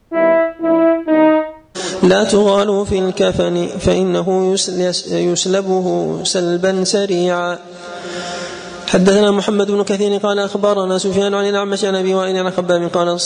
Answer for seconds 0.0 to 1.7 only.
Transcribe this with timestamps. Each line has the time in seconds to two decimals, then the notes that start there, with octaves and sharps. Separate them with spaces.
0.12 D#3 G3 B3 D#4 E4
0.59 A#2 F3 A3 D4 E4
1.07 D#3 G3 B3 D4 D#4